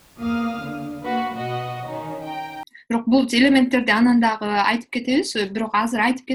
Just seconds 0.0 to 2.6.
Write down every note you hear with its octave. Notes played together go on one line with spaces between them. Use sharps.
E2 A#3 F5 D#6 F6
D3
A#3 F#4 B4
B2 F#4 D#5
D#3 C#4 D#4
G5 A#5